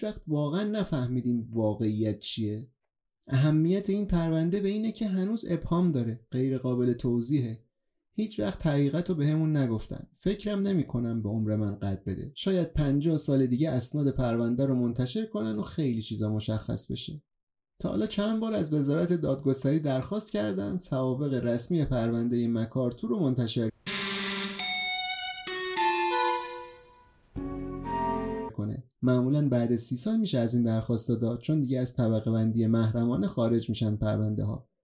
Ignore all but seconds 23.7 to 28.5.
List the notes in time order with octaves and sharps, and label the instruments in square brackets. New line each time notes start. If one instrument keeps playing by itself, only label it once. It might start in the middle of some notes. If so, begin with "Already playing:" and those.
[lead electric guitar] G3 G#3
F#5
F#4
[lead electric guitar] F4 [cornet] A5
[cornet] B4
[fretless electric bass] F1 C#4 [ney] F#4
[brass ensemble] A3 [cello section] A#3 C4 G4 [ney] A#5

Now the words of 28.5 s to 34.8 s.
کنه. معمولا بعد سی سال میشه از این درخواست داد چون دیگه از طبقه بندی محرمانه خارج میشن پرونده ها